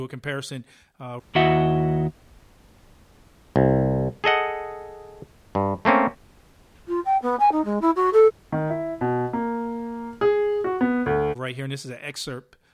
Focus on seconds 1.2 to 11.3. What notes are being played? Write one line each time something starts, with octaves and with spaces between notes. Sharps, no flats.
D#2 E4 F#4 D#5 E5 F#5
C2
G#4 A4 D#5 F#5
G2
A3 A#3 C4 C#4
F4
G5
B3
G#5
D#4
G#3
E4
F#4
A4
D#3
E4
B2
A#3
G#4
F#4
B3
D2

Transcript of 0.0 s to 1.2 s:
a comparison uh,